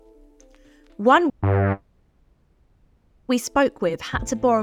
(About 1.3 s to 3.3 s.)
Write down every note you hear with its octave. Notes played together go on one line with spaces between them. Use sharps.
G2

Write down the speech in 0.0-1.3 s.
One